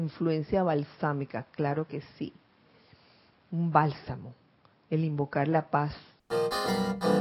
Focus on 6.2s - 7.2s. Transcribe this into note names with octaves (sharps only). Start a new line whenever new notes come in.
A#2 D#3 F3
G#3 C4 F4 D5 D#5
B1 F#2 G3 F5 A#5 B5
A#1 D3 E3 F3 G3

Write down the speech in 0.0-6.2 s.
influencia balsámica, claro que sí. Un bálsamo, el invocar la paz